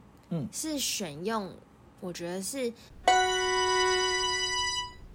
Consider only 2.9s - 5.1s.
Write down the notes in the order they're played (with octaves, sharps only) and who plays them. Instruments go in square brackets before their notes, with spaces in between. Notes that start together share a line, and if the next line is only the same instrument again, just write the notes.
[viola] F#4 [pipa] F#5 [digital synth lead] B5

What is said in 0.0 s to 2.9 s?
嗯是选用我觉得是